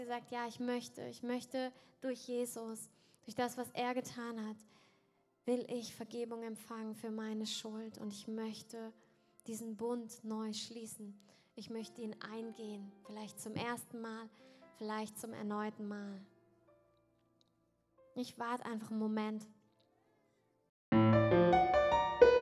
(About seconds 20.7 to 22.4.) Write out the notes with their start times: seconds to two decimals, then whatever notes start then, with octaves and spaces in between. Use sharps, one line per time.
20.92 A2
21.13 D5
21.31 F3
21.53 F#5
21.74 D5
21.92 A#5
22.22 B4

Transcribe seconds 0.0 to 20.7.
ihr sagt, ja, ich möchte, ich möchte durch Jesus, durch das, was er getan hat, will ich Vergebung empfangen für meine Schuld und ich möchte diesen Bund neu schließen. Ich möchte ihn eingehen, vielleicht zum ersten Mal, vielleicht zum erneuten Mal. Ich warte einfach einen Moment.